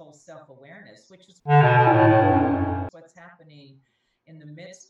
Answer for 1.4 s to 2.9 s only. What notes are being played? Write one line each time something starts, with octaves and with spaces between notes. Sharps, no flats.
D3
B2
B2
A#2
A2
A2
G2
F#2
F2
F#2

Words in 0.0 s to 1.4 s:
whole self-awareness, which is